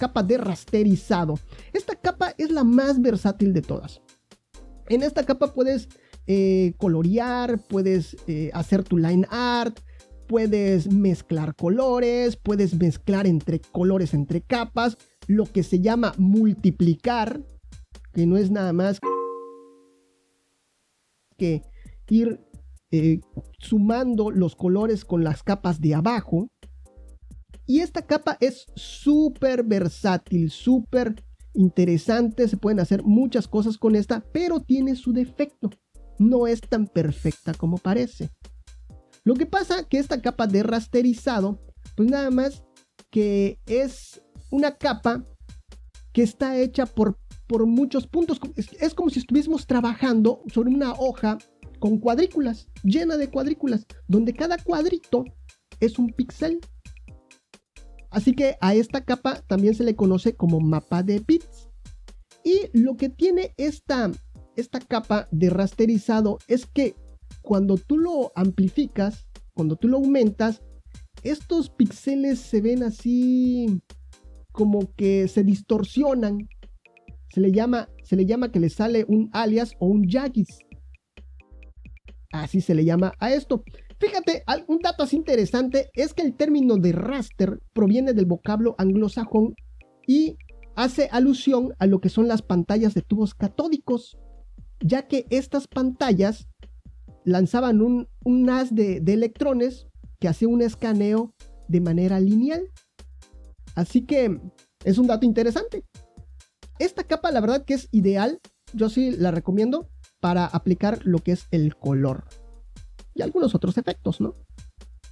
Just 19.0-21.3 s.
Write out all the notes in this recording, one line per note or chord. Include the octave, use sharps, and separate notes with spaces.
C#4 F#4 A#4 C6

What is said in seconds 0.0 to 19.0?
capa de rasterizado. Esta capa es la más versátil de todas. En esta capa puedes eh, colorear, puedes eh, hacer tu line art, puedes mezclar colores, puedes mezclar entre colores, entre capas, lo que se llama multiplicar, que no es nada más